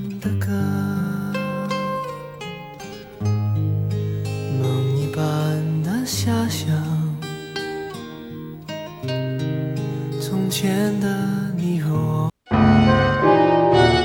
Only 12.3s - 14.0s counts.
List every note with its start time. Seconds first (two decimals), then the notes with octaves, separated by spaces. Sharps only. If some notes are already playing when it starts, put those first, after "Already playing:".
12.51 G1 C#2 A3 F#5
12.86 C5
13.22 A#2 E3 D#4 G4
13.72 D#1 C3 F#4 F#5